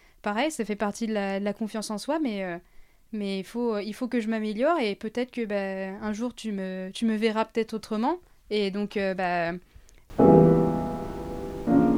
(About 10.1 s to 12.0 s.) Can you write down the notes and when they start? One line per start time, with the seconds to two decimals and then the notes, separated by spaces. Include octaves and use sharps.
10.18 C#2 C#3 E3 G3 B3
11.67 C#3 F3 A#3 D4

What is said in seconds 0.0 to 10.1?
pareil, ça fait partie de la, confiance en soi, mais, euh, mais il, faut, il faut que je m'améliore et peut-être que bah, un jour tu me, tu me verras peut-être autrement. Et donc, euh, bah,